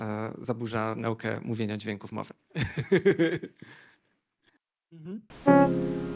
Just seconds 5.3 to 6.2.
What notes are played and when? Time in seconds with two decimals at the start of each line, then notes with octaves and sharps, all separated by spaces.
5.46 C#3 F3 G#3 C4 C#4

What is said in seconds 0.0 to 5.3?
e, zaburza naukę mówienia dźwięków mowy. Mhm.